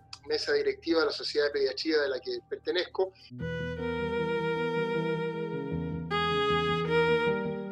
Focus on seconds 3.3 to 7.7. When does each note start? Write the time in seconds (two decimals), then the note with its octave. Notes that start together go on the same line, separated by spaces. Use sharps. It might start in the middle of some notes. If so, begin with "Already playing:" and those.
Already playing: B2
3.40 E2 B4
3.60 E2
3.78 B3 A#4
3.99 G3
4.18 E3
4.37 E3
4.56 B3
4.76 G3
4.94 E3
5.14 E3
5.33 G#3
5.52 C#3
5.71 E2
5.92 E2
6.11 G#3 G#4
6.30 C#3
6.50 E2
6.69 E2
6.88 D#4 A#4
7.07 A#3
7.27 G3
7.45 G3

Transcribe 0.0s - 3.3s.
mesa directiva de la Sociedad de Pediatría de la que pertenezco,